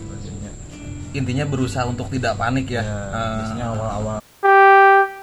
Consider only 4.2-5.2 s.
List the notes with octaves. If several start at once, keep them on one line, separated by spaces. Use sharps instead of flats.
G4